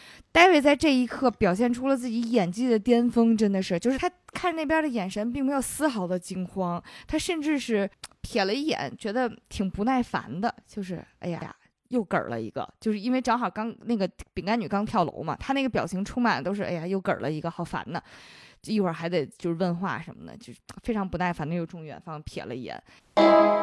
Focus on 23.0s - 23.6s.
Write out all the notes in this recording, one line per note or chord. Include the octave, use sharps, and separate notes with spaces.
G#3 E4 G#4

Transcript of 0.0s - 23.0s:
David 在这一刻表现出了自己演技的巅峰，真的是，就是他看那边的眼神并没有丝毫的惊慌，他甚至是 瞥了一眼，觉得挺不耐烦的，就是哎呀。又嗝了一个，就是因为正好刚那个饼干女刚跳楼嘛，她那个表情充满都是哎呀，又嗝了一个，好烦呢。一会儿还得就是问话什么的，就是非常不耐烦的又冲远方瞥了一眼。